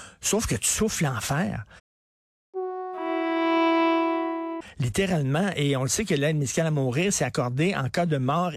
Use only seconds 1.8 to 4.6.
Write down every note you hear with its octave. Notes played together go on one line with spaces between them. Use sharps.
F#4
E4